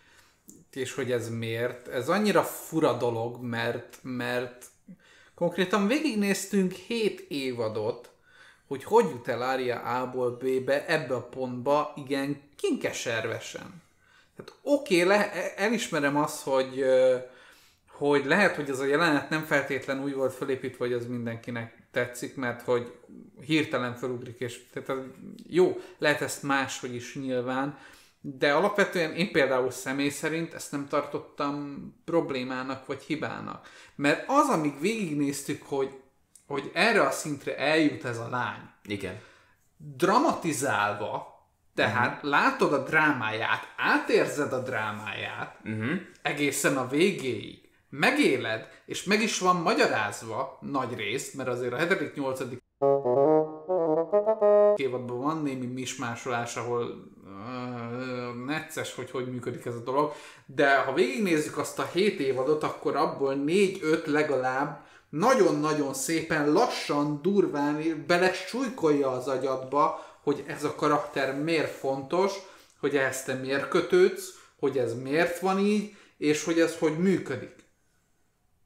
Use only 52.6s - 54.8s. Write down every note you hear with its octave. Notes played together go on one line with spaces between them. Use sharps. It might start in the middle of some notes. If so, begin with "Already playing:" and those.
C#3
B2
C#3
D#3
F#3
E3
D#3
E3
G#3
A3
G#3